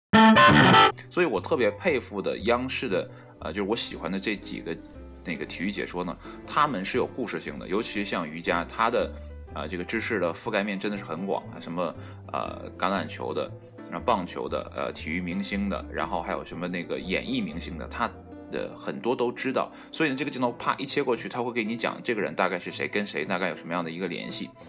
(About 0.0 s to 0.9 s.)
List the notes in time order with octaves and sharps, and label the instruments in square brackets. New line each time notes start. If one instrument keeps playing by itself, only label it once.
[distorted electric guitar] A3
D5 C6
D2 G#2
C3 F#3
G4 A4